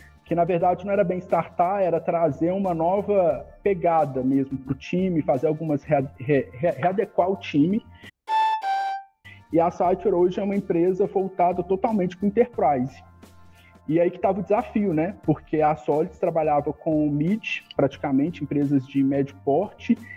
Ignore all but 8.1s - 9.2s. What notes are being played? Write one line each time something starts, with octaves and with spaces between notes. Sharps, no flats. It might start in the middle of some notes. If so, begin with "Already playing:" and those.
A5
G5